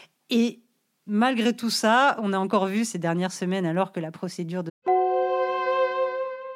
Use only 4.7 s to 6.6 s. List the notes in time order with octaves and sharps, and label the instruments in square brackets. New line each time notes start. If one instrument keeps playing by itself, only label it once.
[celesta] F#4 F#5 [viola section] C5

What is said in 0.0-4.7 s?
Et Malgré tout ça, on a encore vu ces dernières semaines, alors que la procédure de